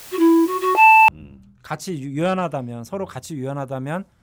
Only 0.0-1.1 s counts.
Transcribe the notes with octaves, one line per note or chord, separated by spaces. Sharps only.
F#4
E4
F#4
F#4
A5